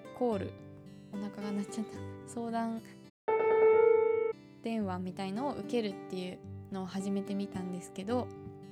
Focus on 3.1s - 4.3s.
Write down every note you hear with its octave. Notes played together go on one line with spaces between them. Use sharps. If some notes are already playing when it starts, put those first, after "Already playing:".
A4
A4
A4
A4
A#4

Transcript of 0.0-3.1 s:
コールお腹が鳴っちゃった相談